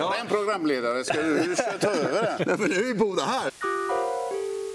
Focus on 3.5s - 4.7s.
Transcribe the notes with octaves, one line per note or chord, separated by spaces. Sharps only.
F4 G4 D6 D#6 F#6 A#6
A#4 C5 C#5 F5 F#5 B5
G4 A4